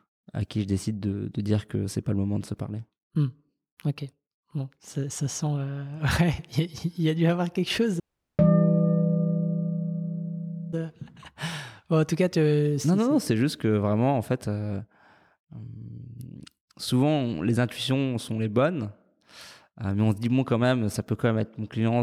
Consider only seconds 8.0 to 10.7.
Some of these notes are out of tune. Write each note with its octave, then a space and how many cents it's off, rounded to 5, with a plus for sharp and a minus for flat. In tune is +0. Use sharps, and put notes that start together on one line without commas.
E3 +5 G3 +0 D5 +40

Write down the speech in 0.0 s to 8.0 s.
à qui je décide de, de dire que c'est pas le moment de se parler. Ok. Bon, ça, ça sent. euh, ouais, il y, a- il y a dû y avoir quelque chose.